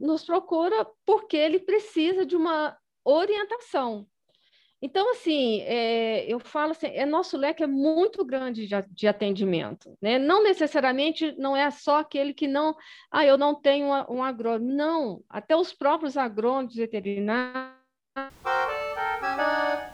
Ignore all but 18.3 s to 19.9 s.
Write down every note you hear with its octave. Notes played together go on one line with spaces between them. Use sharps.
F#4 A#4 C5 G5 D6 E6
A4 D5 A5
A4 A#4 G5
C#4 G4 G#5 E6
D4 D#4 D5 F#5 G#5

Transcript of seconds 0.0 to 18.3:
nos procura porque ele precisa de uma orientação. Então, assim, é, eu falo assim, é, nosso leque é muito grande de, de, atendimento, né? Não necessariamente não é só aquele que não, ah, eu não tenho um agrônomo. Não, até os próprios agrônomos veterinários,